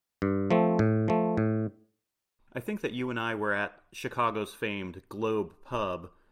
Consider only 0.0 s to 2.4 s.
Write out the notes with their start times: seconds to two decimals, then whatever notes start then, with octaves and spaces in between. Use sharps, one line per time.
0.22 G2
0.51 F3 A3 C4
0.79 A2
1.08 F3 A3
1.37 A2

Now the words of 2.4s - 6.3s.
I think that you and I were at Chicago's famed Globe Pub